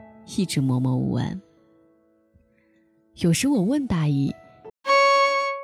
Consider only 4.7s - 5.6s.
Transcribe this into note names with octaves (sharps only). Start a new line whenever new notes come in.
C#5 C#6